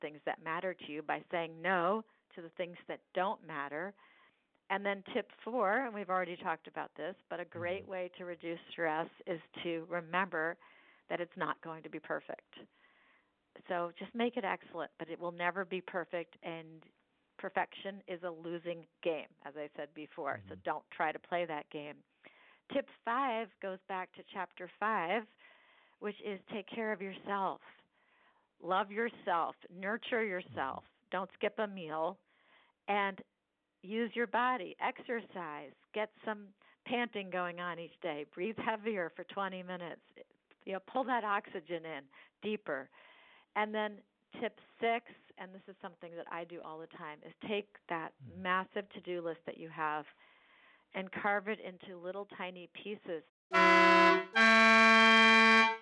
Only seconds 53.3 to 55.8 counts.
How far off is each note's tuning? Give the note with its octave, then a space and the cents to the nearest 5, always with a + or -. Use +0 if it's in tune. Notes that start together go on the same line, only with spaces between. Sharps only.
F#3 +0 E4 +35
A3 +30 G5 +20